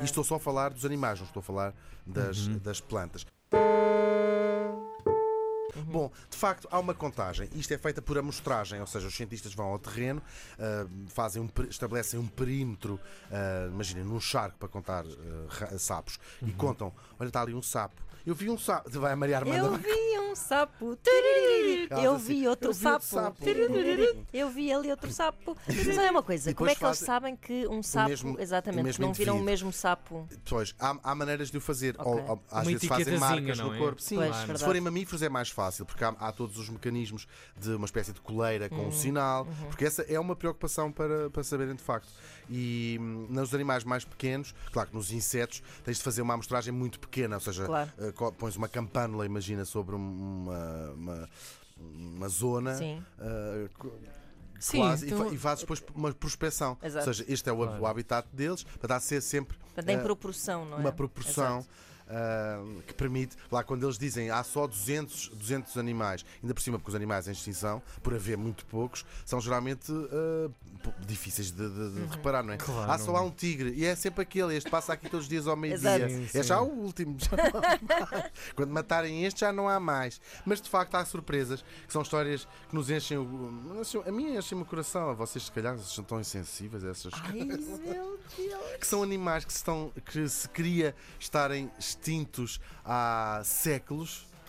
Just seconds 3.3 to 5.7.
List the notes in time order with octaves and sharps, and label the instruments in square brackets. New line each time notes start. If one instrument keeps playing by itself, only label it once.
[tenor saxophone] G#3 [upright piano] A4
[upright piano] A4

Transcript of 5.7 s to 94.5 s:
Bom, de facto, há uma contagem. Isto é feita por amostragem, ou seja, os cientistas vão ao terreno, ah, fazem um, estabelecem um perímetro, ah, imaginem, num charco para contar sapos, e contam: olha, está ali um sapo. Eu vi um sapo. Vai a Maria Armanda. Eu vi um sapo. turururu. Ela Eu vi outro "Eu vi outro sapo. sapo." Eu vi ali outro sapo. Mas olha uma coisa, como é que eles sabem que um sapo. exatamente, mesmo não viram o mesmo sapo? Pois, há, há maneiras de o fazer. Às Uma vezes fazem marcas no é? corpo. Sim, Pois, se forem mamíferos é mais fácil, porque há, há todos os mecanismos de uma espécie de coleira com Uhum, um sinal, porque essa é uma preocupação para, para saberem de facto. E hum, nos animais mais pequenos, claro que nos insetos, tens de fazer uma amostragem muito pequena, ou seja, Claro. eh, pões uma campânula, imagina, sobre um- uma, uma, uma zona. Sim. co- Sim, quase, fa- e, fazes depois uma prospeção. Exato. Ou seja, este é o, Claro. o habitat deles, para dar a ser sempre Portanto, em eh, proporção, não é? uma proporção. Exato. Que permite, lá quando eles dizem há só 200, 200 animais, ainda por cima porque os animais em extinção, por haver muito poucos, são geralmente p- difíceis de, de- de reparar, não é? Claro. Há só lá um tigre e é sempre aquele, este passa aqui todos os dias ao meio-dia. É já o último. já não há mais. Quando matarem este já não há mais. Mas de facto há surpresas, que são histórias que nos enchem o. A mim enchem o coração, a vocês se calhar são tão insensíveis a essas Ai, meu Deus. que são animais que se, estão, que se queria estarem extintos há séculos.